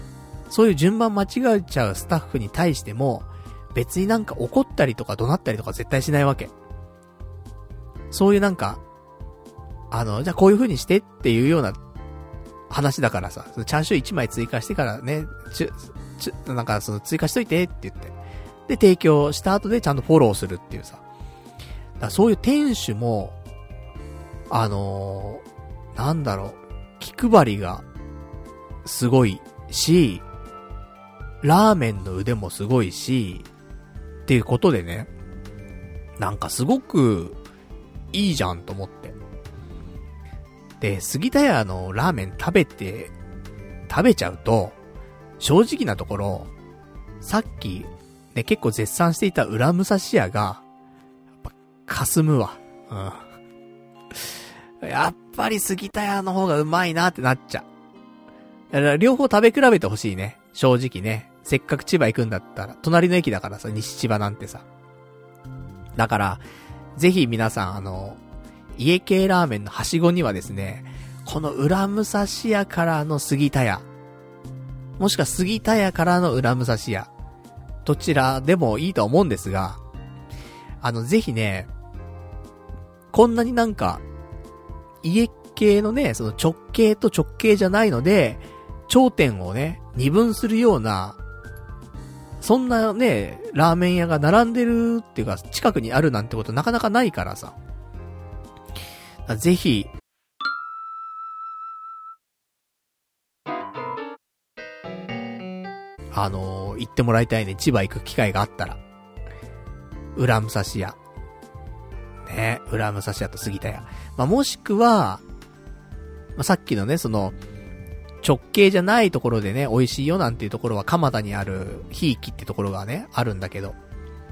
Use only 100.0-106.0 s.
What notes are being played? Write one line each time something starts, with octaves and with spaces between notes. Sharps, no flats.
D6 E6 F6
G#3 B3 D#4 E4 F#4 F5
G2
G#2 C3 B3 A#4 C5
C#4 D4 A4 A#4
D#4 B4 C5 D#5
F#2 E3 E4
A#2 G3 B3 C#5 A#5
F#3
G4